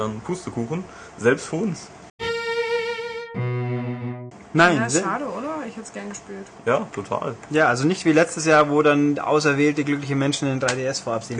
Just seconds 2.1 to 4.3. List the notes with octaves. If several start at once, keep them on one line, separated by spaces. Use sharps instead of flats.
A#4
B2